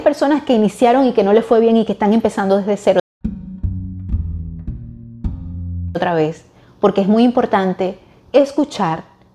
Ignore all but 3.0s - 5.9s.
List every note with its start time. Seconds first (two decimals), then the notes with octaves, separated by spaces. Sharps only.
3.24 F#3
3.63 F#2
4.09 G1 E2
4.67 A#2
5.24 F2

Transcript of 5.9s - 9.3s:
otra vez, porque es muy importante escuchar